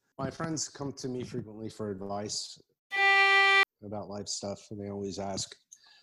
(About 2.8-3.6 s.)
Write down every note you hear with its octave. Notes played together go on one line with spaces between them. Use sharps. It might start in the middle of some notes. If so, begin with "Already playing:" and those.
G4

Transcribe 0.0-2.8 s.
My friends come to me frequently for advice